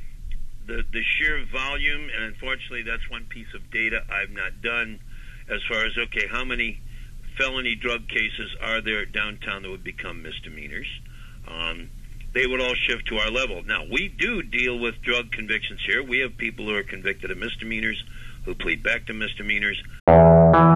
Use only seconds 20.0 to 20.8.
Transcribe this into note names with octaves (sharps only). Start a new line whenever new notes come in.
E2
E3